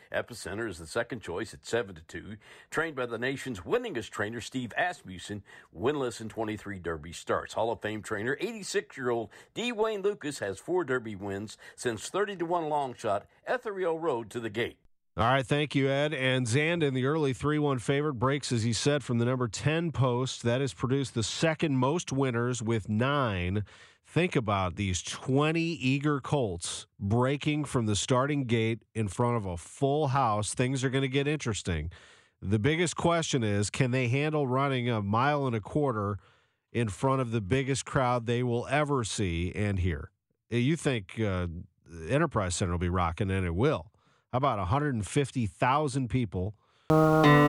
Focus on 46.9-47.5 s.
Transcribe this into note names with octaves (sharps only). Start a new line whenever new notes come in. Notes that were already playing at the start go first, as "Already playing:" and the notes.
Already playing: D#3
D3 B3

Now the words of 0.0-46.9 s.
Epicenter is the second choice at 7 to 2, trained by the nation's winningest trainer, Steve Asmussen, winless in 23 Derby starts. Hall of Fame trainer, 80 26 year old D. Wayne Lukas has four Derby wins since 30 to 1 long shot Ethereal Road to the gate. All right, thank you, Ed. And Zandon, the early 3 1 favorite, breaks, as he said, from the number 10 post. That has produced the second most winners with nine. Think about these 20 eager Colts breaking from the starting gate in front of a full house. Things are going to get interesting. The biggest question is can they handle running a mile and a quarter in front of the biggest crowd they will ever see and hear. You think uh, Enterprise Center will be rocking, and it will. How about 150,000 people